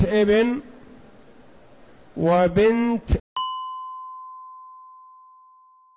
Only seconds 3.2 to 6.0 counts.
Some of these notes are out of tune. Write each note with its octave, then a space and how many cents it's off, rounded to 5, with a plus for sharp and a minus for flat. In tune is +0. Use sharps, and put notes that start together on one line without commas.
C6 -30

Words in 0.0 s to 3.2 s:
ابن وبنت